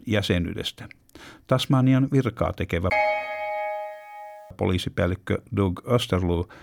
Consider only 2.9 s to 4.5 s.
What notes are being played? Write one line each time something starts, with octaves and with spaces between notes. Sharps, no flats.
D#5 G#5 C7 C#7